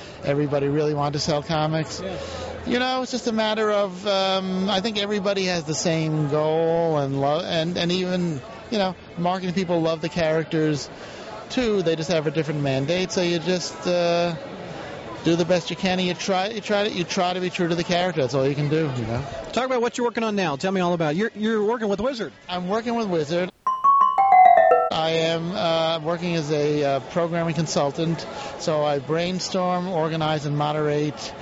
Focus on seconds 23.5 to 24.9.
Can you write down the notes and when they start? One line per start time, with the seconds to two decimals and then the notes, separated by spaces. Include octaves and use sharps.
23.67 C6
23.84 C#6
24.01 C6
24.18 G5
24.32 F#5
24.45 F5
24.57 E5
24.71 B4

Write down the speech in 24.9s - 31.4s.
I am uh, working as a uh, programming consultant. So I brainstorm, organize, and moderate